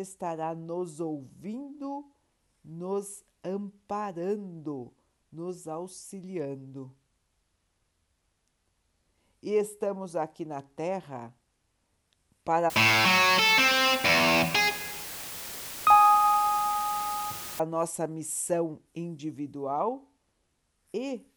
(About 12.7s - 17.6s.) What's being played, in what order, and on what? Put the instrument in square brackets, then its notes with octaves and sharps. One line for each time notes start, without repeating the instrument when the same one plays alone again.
[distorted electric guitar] A2
F#3
A4
C4
E2
G#4
[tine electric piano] G#5 D#6